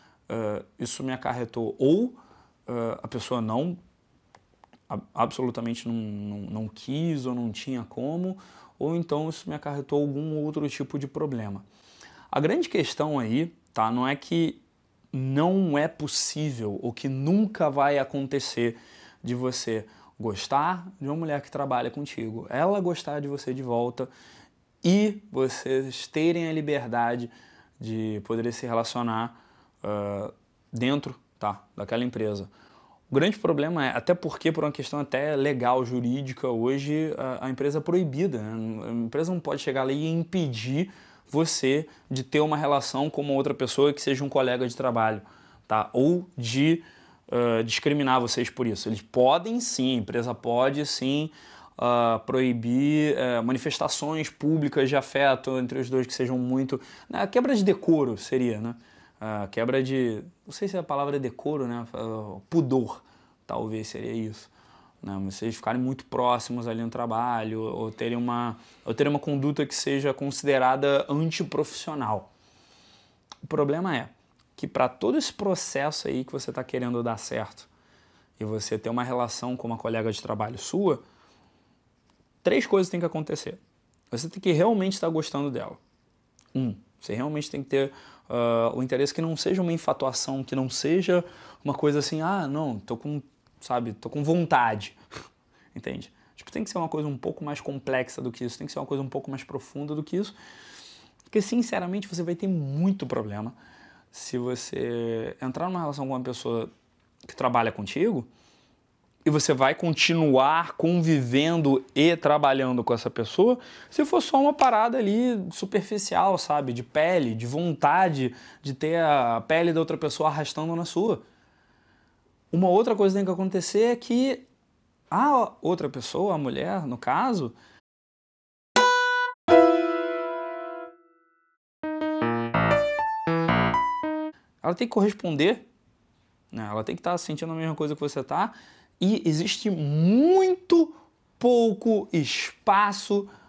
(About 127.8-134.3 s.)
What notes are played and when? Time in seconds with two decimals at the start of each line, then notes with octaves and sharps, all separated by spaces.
128.76 B4
129.48 E4 F4 B4 E5
131.83 D#4
132.01 D#4
132.21 A#2
132.54 A1
132.71 D5
132.99 A5
133.27 E3
133.48 A#1
133.74 B5
134.03 D#4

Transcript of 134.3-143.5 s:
ela tem que corresponder, né? ela tem que estar tá sentindo a mesma coisa que você está, e existe muito pouco espaço